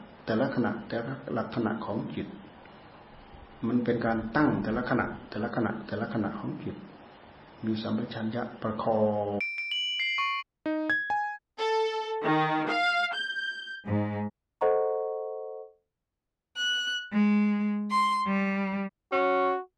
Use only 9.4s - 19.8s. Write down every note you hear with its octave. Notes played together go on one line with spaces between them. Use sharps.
D7
D7
F#7
C7
C#6
D#4
G#6
G#5
A4
D#3
F5
G6
G#2
A4 C5 D#5 F#5 A#5 C#6
F#6
G#3
C6
G3
C#4 F#4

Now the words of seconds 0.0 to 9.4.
แต่ละขณะแต่ละลักษณะของจิตมันเป็นการตั้งแต่ละขณะ แต่ละขณะแต่ละขณะของจิตมีสัมปชัญญะประคอ